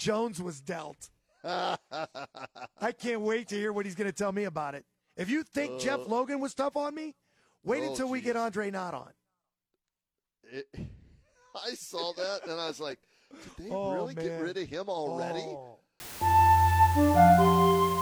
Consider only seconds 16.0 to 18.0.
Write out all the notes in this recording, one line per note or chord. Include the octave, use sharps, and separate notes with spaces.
F2 A5
D4
F3 F5 F#5 F#6
G4 C6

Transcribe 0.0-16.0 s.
Jones was dealt. I can't wait to hear what he's going to tell me about it. If you think uh, Jeff Logan was tough on me, wait Oh, until we get Andre Knott on. It, I saw that, and I was like, did they Oh, really get rid of him already? Oh.